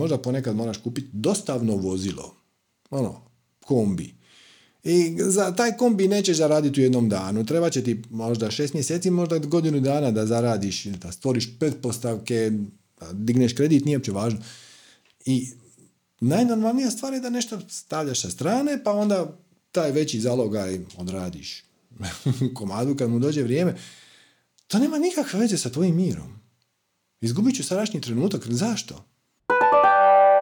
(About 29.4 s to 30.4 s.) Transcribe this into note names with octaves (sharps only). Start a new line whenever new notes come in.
B4
A5
D5
G5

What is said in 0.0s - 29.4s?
možda ponekad moraš kupiti dostavno vozilo, ono, kombi. I za taj kombi nećeš zaraditi u jednom danu. Treba će ti možda šest mjeseci, možda godinu dana da zaradiš, da stvoriš pretpostavke, da digneš kredit, nije uopće važno. I najnormalnija stvar je da nešto stavljaš sa strane, pa onda taj veći zalogaj odradiš komadu kad mu dođe vrijeme. To nema nikakve veze sa tvojim mirom. Izgubit ću sadašnji trenutak. Zašto?